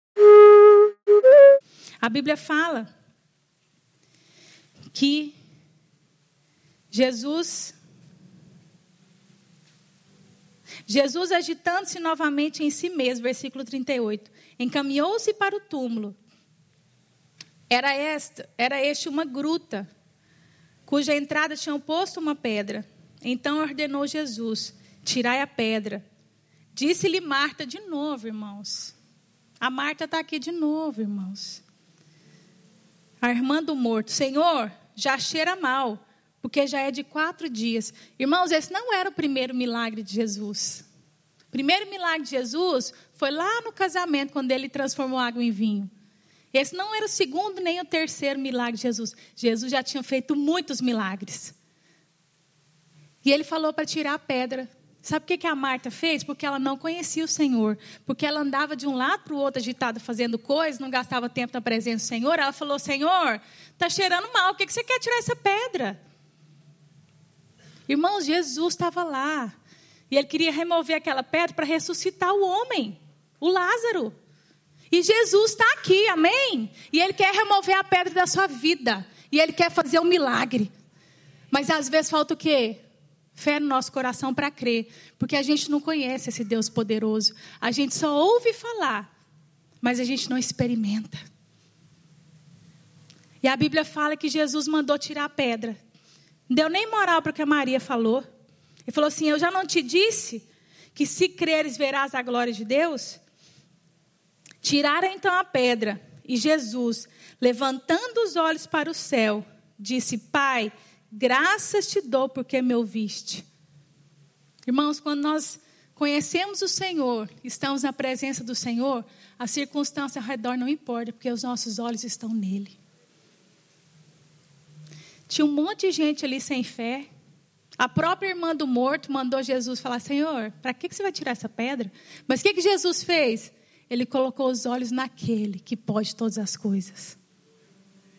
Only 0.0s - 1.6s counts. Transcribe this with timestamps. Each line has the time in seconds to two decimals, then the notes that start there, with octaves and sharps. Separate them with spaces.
0.18 G#4
1.08 G#4
1.23 C5
1.32 D5
1.38 C#5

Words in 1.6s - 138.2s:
A Bíblia fala que Jesus Jesus agitando-se novamente em si mesmo, versículo 38, encaminhou-se para o túmulo. Era esta, era este uma gruta, cuja entrada tinham posto uma pedra. Então ordenou Jesus: Tirai a pedra. Disse-lhe Marta de novo, irmãos. A Marta está aqui de novo, irmãos. A irmã do morto, Senhor, já cheira mal, porque já é de quatro dias. Irmãos, esse não era o primeiro milagre de Jesus. O primeiro milagre de Jesus foi lá no casamento, quando ele transformou água em vinho. Esse não era o segundo nem o terceiro milagre de Jesus. Jesus já tinha feito muitos milagres. E ele falou para tirar a pedra. Sabe o que a Marta fez? Porque ela não conhecia o Senhor. Porque ela andava de um lado para o outro agitada fazendo coisas, não gastava tempo na presença do Senhor. Ela falou: Senhor, está cheirando mal, o que você quer tirar essa pedra? Irmãos, Jesus estava lá. E ele queria remover aquela pedra para ressuscitar o homem, o Lázaro. E Jesus está aqui, amém? E ele quer remover a pedra da sua vida. E ele quer fazer um milagre. Mas às vezes falta o quê? Fé no nosso coração para crer, porque a gente não conhece esse Deus poderoso. A gente só ouve falar, mas a gente não experimenta. E a Bíblia fala que Jesus mandou tirar a pedra. Não deu nem moral para o que a Maria falou. Ele falou assim: Eu já não te disse que se creres verás a glória de Deus? Tiraram então a pedra. E Jesus, levantando os olhos para o céu, disse: Pai, Graças te dou porque me ouviste. Irmãos, quando nós conhecemos o Senhor, estamos na presença do Senhor, a circunstância ao redor não importa, porque os nossos olhos estão nele. Tinha um monte de gente ali sem fé. A própria irmã do morto mandou Jesus falar: Senhor, para que você vai tirar essa pedra? Mas o que, que Jesus fez? Ele colocou os olhos naquele que pode todas as coisas.